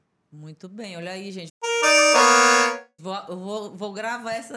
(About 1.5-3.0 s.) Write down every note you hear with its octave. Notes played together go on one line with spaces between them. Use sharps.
A#4
D#4 D5
A#3 B3 C#5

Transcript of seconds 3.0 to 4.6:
Vou, vou, vou gravar essa.